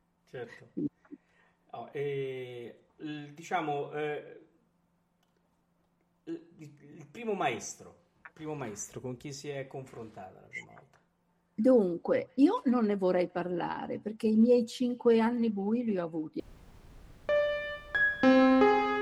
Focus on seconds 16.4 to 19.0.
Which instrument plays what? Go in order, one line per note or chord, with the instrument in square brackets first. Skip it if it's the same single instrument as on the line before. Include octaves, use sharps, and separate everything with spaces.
[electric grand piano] D5
G#6
C4
G#4